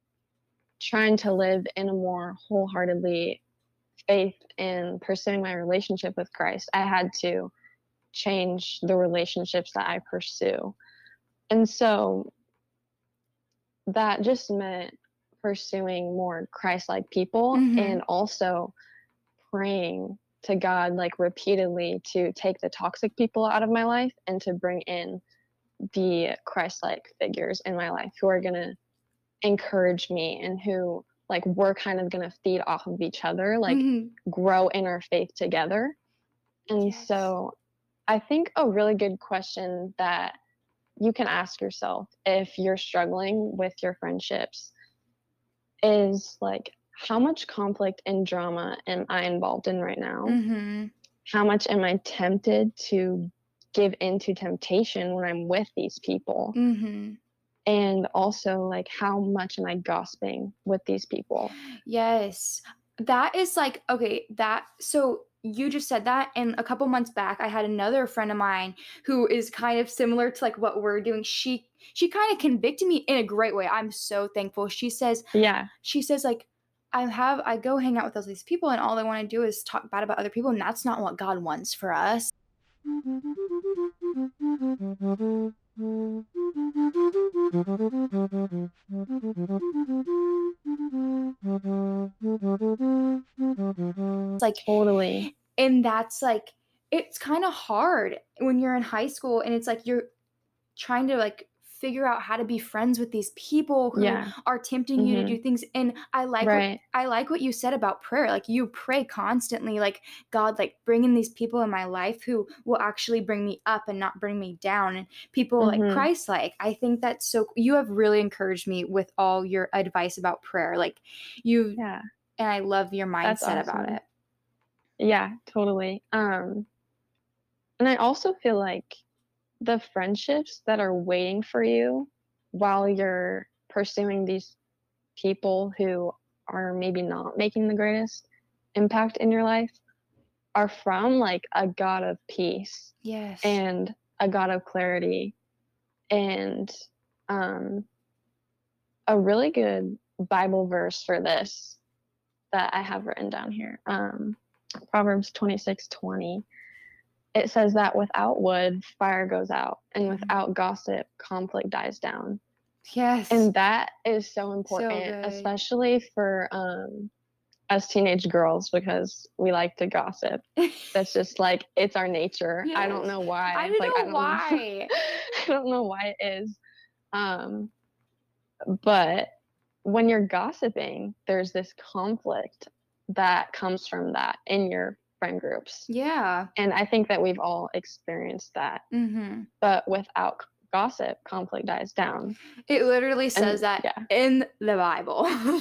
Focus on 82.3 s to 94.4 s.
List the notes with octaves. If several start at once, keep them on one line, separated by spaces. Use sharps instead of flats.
D4
C4
D4
G4
F4
G4
F4
F4
C4
D4
C4
G3
G3
A3
A3
F4
D4
D4
F4
G4
F4
F3
G3
A3
C4
G3
G3
F3
G3
C4
A3
F3
G3
F4
D4
C4
F4
D4
D4
C4
G3
G3
A3
G3
A3
C4
C4
G3
F3
G3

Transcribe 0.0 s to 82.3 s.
trying to live in a more wholeheartedly faith in pursuing my relationship with christ i had to change the relationships that i pursue and so that just meant pursuing more Christ like people Mhm. and also praying to God like repeatedly to take the toxic people out of my life and to bring in the Christ like figures in my life who are going to encourage me and who like we're kind of going to feed off of each other like Mhm. grow in our faith together. And Yes. so I think a really good question that you can ask yourself if you're struggling with your friendships is like, how much conflict and drama am I involved in right now? Mhm. How much am I tempted to give into temptation when I'm with these people? Mhm. And also, like, how much am I gossiping with these people? Yes. That is like okay, that so you just said that and a couple months back I had another friend of mine who is kind of similar to like what we're doing. She she kind of convicted me in a great way. I'm so thankful. She says Yeah. she says like I have I go hang out with all these people and all they want to do is talk bad about other people and that's not what God wants for us.